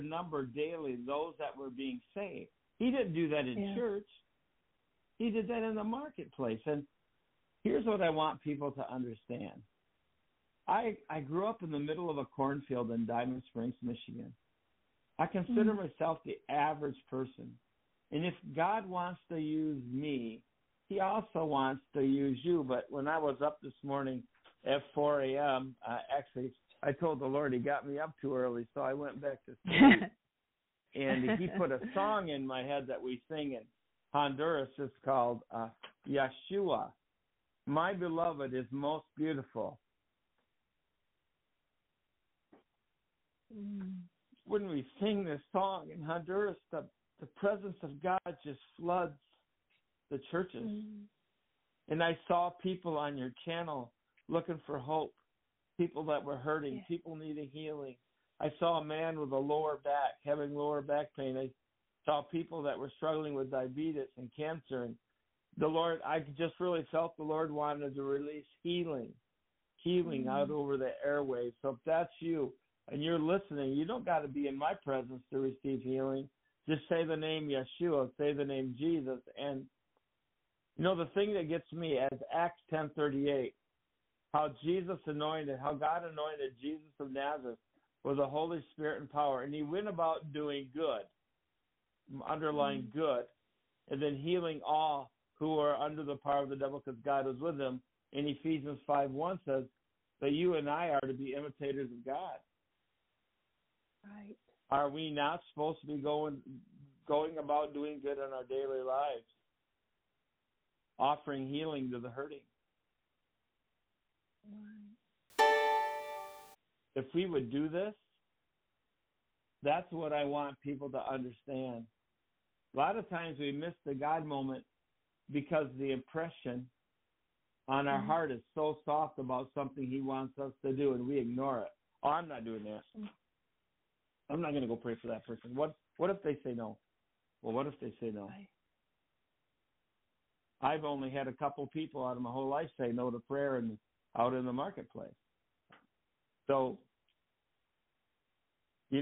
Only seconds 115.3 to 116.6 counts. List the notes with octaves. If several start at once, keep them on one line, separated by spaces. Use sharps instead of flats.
G4 A4 D5 A5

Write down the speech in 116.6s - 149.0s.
If we would do this, that's what I want people to understand. A lot of times we miss the God moment because the impression on our mm-hmm. heart is so soft about something he wants us to do and we ignore it. Oh, I'm not doing that. Mm-hmm. I'm not going to go pray for that person. What what if they say no? Well, what if they say no? Right. I've only had a couple people out of my whole life say no to prayer and out in the marketplace. So, you